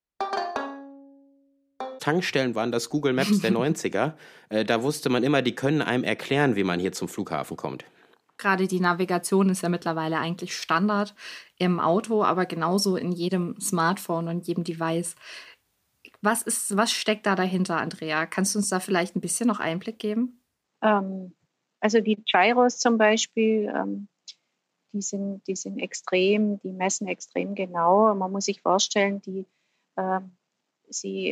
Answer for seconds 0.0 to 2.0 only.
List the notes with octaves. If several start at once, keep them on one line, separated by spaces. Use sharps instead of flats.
G4
G4
F4
C#4
C4